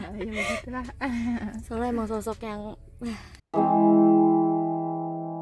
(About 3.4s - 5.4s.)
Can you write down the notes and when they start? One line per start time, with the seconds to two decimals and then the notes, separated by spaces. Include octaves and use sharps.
3.54 E3 G#3 C4